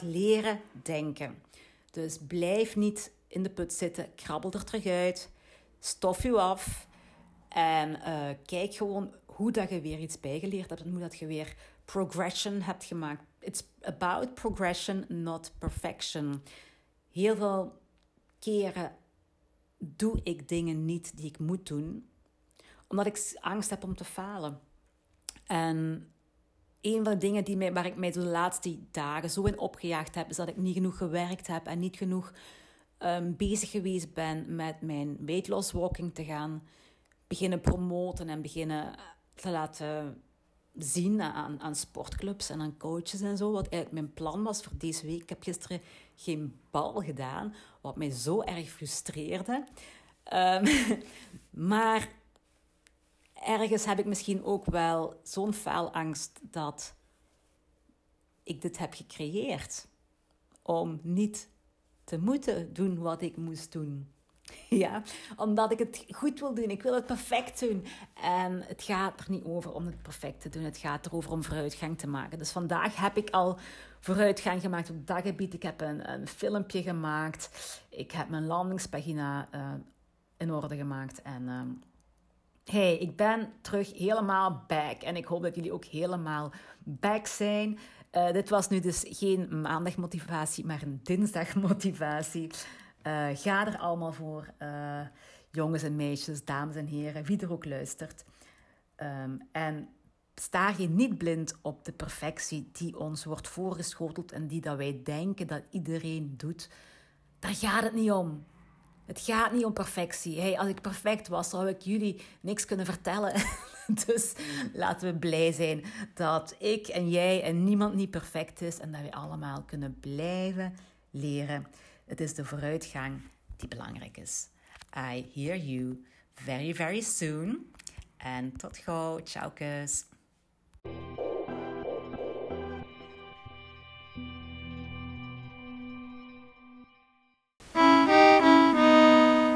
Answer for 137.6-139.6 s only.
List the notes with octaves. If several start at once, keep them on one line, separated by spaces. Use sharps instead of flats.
C#4 E4
D#4 G4
C#4 E4
B3 D#4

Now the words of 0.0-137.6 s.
leren denken. Dus blijf niet in de put zitten, krabbel er terug uit, stof je af en uh, kijk gewoon hoe dat je weer iets bijgeleerd hebt en hoe dat je weer progression hebt gemaakt. It's about progression, not perfection. Heel veel keren doe ik dingen niet die ik moet doen, omdat ik angst heb om te falen. En een van de dingen die mij, waar ik mij de laatste dagen zo in opgejaagd heb, is dat ik niet genoeg gewerkt heb en niet genoeg um, bezig geweest ben met mijn weight loss walking te gaan beginnen promoten en beginnen te laten zien aan, aan sportclubs en aan coaches en zo. Wat eigenlijk mijn plan was voor deze week. Ik heb gisteren geen bal gedaan, wat mij zo erg frustreerde. Um, maar ergens heb ik misschien ook wel zo'n angst dat ik dit heb gecreëerd. Om niet te moeten doen wat ik moest doen. Ja, omdat ik het goed wil doen. Ik wil het perfect doen. En het gaat er niet over om het perfect te doen. Het gaat erover om vooruitgang te maken. Dus vandaag heb ik al vooruitgang gemaakt op dat gebied. Ik heb een, een filmpje gemaakt. Ik heb mijn landingspagina uh, in orde gemaakt. En uh, hey, ik ben terug helemaal back. En ik hoop dat jullie ook helemaal back zijn. Uh, dit was nu dus geen maandagmotivatie, maar een dinsdagmotivatie. Uh, ga er allemaal voor, uh, jongens en meisjes, dames en heren, wie er ook luistert. Um, en sta je niet blind op de perfectie die ons wordt voorgeschoteld en die dat wij denken dat iedereen doet. Daar gaat het niet om. Het gaat niet om perfectie. Hey, als ik perfect was, zou ik jullie niks kunnen vertellen. dus laten we blij zijn dat ik en jij en niemand niet perfect is en dat we allemaal kunnen blijven leren. Het is de vooruitgang die belangrijk is. I hear you very, very soon. En tot gauw. Ciao, kus.